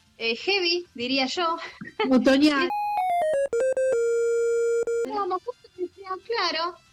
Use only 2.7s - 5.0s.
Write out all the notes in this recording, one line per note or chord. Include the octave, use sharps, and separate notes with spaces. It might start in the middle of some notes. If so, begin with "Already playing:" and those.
Already playing: G#5
F#5
F5
D#5
C#5
A#4
C5
C5
A#4
A#4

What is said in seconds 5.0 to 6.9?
estábamos justo, claro,